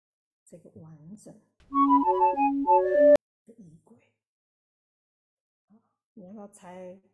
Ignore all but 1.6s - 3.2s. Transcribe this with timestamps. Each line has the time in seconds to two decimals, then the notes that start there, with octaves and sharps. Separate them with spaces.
1.72 C#4 C#6
1.88 B5
1.99 B5
2.03 F#4 C#5 A5
2.12 B5
2.19 A5
2.35 C#4 G#5
2.66 F#4 C#5 A5
2.82 D5
2.97 C#4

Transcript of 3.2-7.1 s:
的仪轨。你要不要猜？